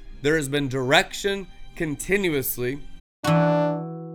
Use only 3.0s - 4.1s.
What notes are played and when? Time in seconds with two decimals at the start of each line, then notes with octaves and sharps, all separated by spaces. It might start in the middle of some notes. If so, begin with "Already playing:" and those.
3.24 E3 D4 F#4